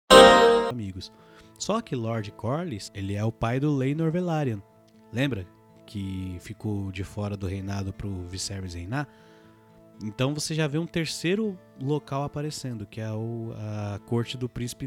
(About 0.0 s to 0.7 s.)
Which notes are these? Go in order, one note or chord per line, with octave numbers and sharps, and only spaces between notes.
D#3 G3 A#3 C4 D#4